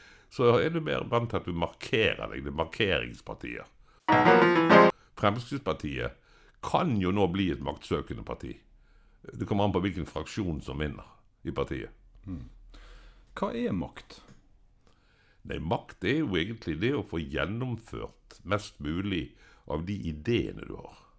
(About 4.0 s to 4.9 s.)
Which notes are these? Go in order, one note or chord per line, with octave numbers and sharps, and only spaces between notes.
B1 G#2
F3 F#3 A#3 B3
F3
E3
F2 F3 G3 G#3 C5